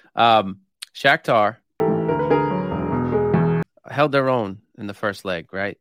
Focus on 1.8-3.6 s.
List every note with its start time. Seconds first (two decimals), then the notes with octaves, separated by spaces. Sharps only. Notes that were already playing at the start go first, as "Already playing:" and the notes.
Already playing: G#2 E3 A3 G4 A4 A#4
1.88 A1
2.09 D2 A#4
2.19 B4
2.30 D3 G#4 A#4
2.51 F#3
2.71 E1
2.92 B2
3.12 G#3
3.34 E2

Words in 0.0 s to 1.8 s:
Um, Shakhtar